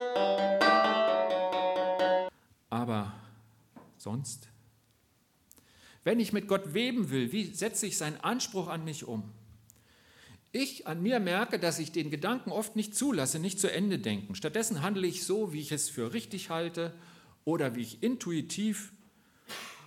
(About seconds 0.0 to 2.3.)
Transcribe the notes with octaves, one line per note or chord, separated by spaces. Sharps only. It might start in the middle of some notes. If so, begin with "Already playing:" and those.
Already playing: B3
G3
G3
A3 G4
A3
F#3
F#3
F#3
F#3
F#3